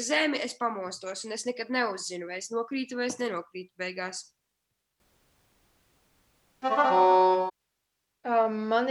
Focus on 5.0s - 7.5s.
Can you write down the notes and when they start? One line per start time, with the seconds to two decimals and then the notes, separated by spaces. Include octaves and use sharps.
6.64 C4
6.70 A3
6.77 D4
6.83 C4
6.90 F#3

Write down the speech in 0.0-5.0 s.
zemi es pamostos, un es nekad neuzzinu, vai es nokrītu vai es nenokrītu beigās.